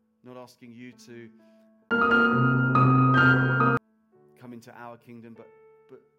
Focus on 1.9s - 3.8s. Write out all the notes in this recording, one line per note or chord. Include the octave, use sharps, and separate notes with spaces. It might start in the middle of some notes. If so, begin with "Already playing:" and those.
A#3 F6
D#6
F6
C3
C3 D#6
G6
C3 F6
A#3 D#6